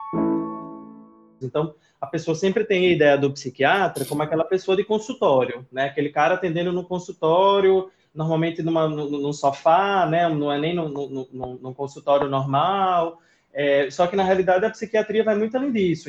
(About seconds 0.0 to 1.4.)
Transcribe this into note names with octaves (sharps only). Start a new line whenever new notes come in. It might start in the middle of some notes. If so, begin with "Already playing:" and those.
Already playing: A5 C#6
E3 A3 C#4 E4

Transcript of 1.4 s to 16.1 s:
Então, a pessoa sempre tem a ideia do psiquiatra como aquela pessoa de consultório, né? Aquele cara atendendo no consultório, normalmente numa, no, num sofá, né? Não é nem num, num, num consultório normal. É, só que, na realidade, a psiquiatria vai muito além disso.